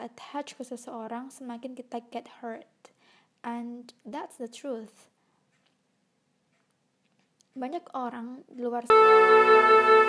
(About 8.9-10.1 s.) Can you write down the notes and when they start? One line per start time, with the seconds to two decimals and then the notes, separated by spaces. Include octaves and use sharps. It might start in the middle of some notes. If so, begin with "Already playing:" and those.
Already playing: B2 A4
9.03 F#3
9.28 B2
9.52 A3
9.77 B2